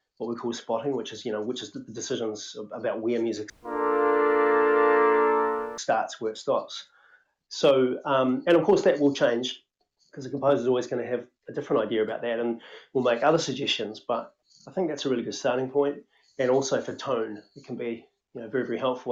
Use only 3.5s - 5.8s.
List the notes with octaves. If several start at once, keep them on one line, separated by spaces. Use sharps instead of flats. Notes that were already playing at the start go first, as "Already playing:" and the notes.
A#3 D4 F4 A4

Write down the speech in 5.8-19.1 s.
starts, where it stops. So um, and of course that will change because the composer is always going to have a different idea about that and will make other suggestions. But I think that's a really good starting point. And also for tone, it can be you know very very helpful.